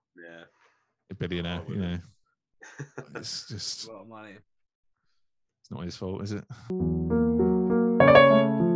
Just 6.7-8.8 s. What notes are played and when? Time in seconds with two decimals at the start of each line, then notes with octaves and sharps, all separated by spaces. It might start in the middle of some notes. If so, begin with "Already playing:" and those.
Already playing: F#3
6.80 E2
7.10 A#3
7.39 F#3
7.70 A#3
8.00 C#3 C#5
8.08 D5
8.15 C#5
8.30 A3
8.60 F3